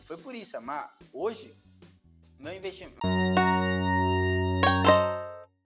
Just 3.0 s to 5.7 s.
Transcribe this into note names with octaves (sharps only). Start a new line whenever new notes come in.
F#2 A#5
F#4
C#5 G5
A4 C5 D#5